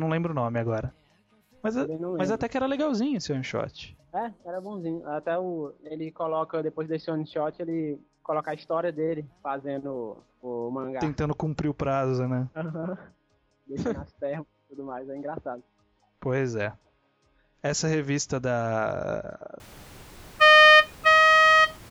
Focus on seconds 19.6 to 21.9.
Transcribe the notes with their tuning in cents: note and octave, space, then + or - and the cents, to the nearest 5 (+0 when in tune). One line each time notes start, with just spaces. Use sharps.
D#5 -25
D#5 +25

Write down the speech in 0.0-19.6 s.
não lembro o nome agora. Mas, mas até que era legalzinho esse one shot. É, era bonzinho. Até o. Ele coloca, depois desse one shot, ele coloca a história dele fazendo o, o mangá. Tentando cumprir o prazo, né? Aham. Deixa nas terras e tudo mais, é engraçado. Pois é. Essa revista da,